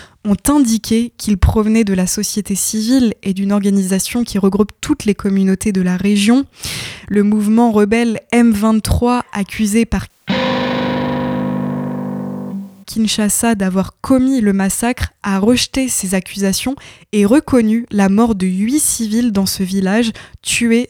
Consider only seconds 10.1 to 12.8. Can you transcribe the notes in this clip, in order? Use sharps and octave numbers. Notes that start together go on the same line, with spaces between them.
G3 B3 C5